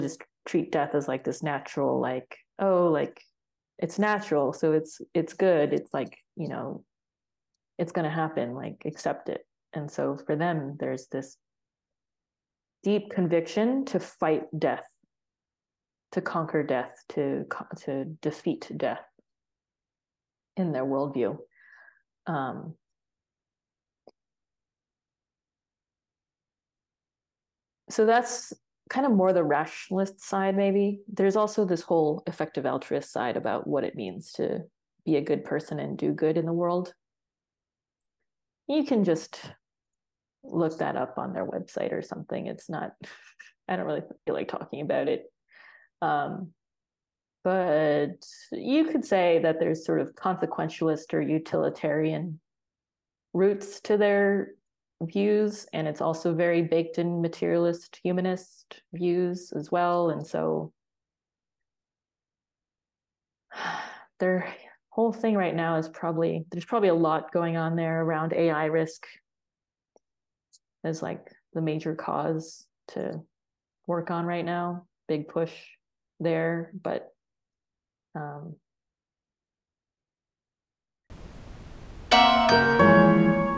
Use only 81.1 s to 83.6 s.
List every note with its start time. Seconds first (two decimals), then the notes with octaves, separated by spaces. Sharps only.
82.11 A#3 C4 E5 F#5
82.49 C#3 A#4 G6
82.79 E3 F3 G#3 C#5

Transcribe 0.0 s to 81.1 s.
just treat death as like this natural like oh like it's natural. So it's it's good. It's like you know it's going to happen. Like accept it and so for them there's this deep conviction to fight death to conquer death to to defeat death in their worldview um, so that's kind of more the rationalist side, maybe. There's also this whole effective altruist side about what it means to be a good person and do good in the world. You can just look that up on their website or something. It's not, I don't really feel like talking about it. Um, but you could say that there's sort of consequentialist or utilitarian roots to their views and it's also very baked in materialist humanist views as well and so their whole thing right now is probably there's probably a lot going on there around AI risk as like the major cause to work on right now. Big push there but um